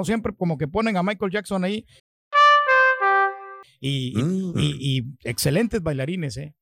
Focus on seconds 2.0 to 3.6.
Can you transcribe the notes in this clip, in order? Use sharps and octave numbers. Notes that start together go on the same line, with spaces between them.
D5
C5
G4